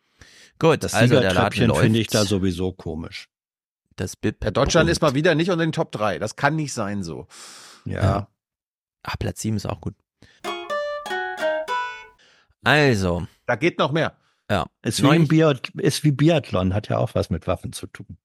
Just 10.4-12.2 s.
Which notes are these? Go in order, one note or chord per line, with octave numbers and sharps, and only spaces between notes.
F4 G#4 C#6
D5
F#4 G#5
D#4 F#4 F5 G#5
A4 B4